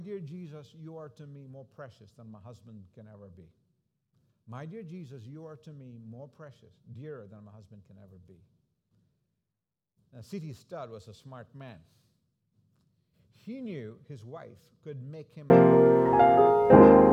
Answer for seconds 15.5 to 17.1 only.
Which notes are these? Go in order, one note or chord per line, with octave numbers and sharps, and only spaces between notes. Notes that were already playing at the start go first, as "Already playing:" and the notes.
Already playing: C3 F3 A#3 F4 C5
A#4
A#5
G#5
F5
G#5
G#4
D#2 D#3 G#3 C4 G#4
F4